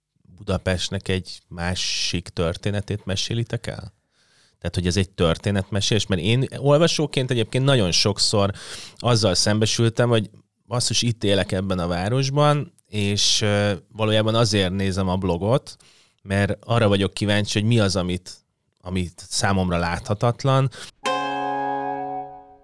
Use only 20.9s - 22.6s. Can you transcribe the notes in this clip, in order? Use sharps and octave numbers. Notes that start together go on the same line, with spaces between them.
C#3 C5 F#5 G#5